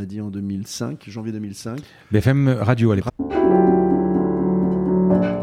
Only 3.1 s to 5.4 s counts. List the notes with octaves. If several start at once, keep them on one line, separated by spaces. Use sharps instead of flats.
D2
G4
E4 F#4
D3 F#3
F4 G4
D2
D3 F#3
D2
D3 F#3
D2
D3 F#3
A#1 D4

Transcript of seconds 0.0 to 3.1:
dit en 2005, janvier 2005, BFM Radio à l'époque.